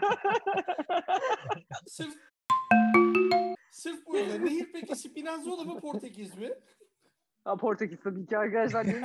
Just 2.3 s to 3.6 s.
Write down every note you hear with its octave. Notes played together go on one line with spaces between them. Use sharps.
C6
A3
F4
F#4
F5